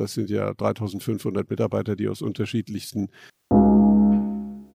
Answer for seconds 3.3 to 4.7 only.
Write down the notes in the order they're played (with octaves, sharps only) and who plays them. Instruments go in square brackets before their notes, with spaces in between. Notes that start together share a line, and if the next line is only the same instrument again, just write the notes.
[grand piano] C#2 C#3 G#3 D#4 F#4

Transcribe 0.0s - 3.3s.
Das sind ja 3500 Mitarbeiter, die aus unterschiedlichsten